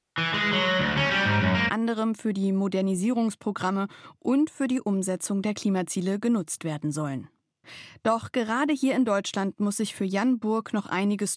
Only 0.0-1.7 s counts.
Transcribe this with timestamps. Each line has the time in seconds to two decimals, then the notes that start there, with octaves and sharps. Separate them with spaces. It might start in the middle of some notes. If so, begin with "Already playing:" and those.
0.18 E3
0.34 G#3
0.53 F#3
0.79 D2
0.97 C#4
1.11 G3
1.25 G#2
1.42 F#2
1.55 A#3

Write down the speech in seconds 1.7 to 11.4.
anderem für die Modernisierungsprogramme und für die Umsetzung der Klimaziele genutzt werden sollen. Doch gerade hier in Deutschland muss sich für Jan Burg noch einiges